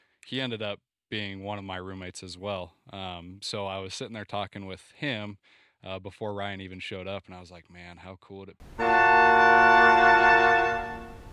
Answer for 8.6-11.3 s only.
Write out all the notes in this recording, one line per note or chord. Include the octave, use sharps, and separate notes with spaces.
A#2 A#3 F#4 A5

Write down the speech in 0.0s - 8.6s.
He ended up being one of my roommates as well. Um, so i was sitting there talking with him uh, before ryan even showed up and i was like man how cool would it